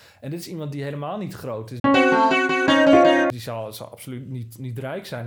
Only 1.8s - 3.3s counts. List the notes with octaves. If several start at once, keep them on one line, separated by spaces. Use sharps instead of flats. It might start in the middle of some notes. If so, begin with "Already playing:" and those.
C#4
C4 F#4
A3
F#4
F#4
C#4 D#4
C#4
F4
D#4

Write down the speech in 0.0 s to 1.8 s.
En dit is iemand die helemaal niet groot is.